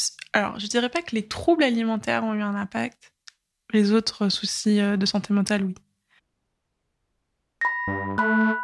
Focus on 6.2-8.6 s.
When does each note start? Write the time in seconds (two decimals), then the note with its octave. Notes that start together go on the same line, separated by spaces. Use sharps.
7.61 B5 A#6
7.87 G2
8.18 A3 B5 F#6